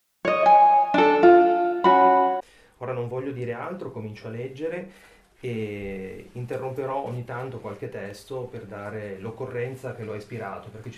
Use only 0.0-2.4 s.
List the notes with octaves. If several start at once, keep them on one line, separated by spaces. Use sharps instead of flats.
C#5 D#5
G#5
D4 A4
F4
C#4 F#4 B5